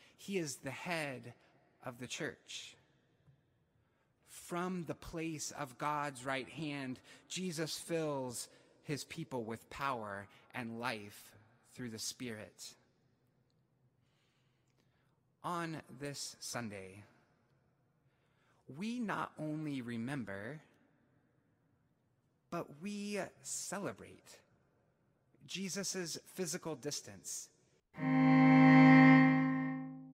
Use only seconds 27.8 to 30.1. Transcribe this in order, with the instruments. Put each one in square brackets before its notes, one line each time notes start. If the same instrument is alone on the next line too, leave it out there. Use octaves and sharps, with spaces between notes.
[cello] D#3 C4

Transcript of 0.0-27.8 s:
He is the head of the church. From the place of God's right hand, Jesus fills his people with power and life through the Spirit. On this Sunday, we not only remember, but we celebrate Jesus' physical distance